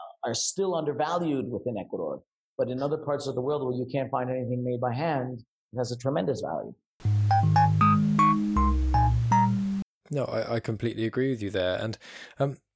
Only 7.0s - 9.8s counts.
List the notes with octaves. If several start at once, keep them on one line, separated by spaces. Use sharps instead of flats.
G#2
G5
D#3
G#5
G#3 D#6
D#4 C#6
C2 C6
A#2 G#5
G3 A#5